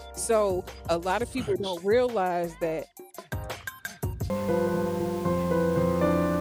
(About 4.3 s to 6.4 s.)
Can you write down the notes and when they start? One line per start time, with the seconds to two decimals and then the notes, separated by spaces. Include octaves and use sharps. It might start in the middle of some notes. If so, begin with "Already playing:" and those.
Already playing: G2 C5
4.49 F3 B4
4.67 B4
4.74 G2
5.00 F3
5.25 F2 C5
5.50 E3 B4
5.76 F2 C5
6.01 E3 D4 D5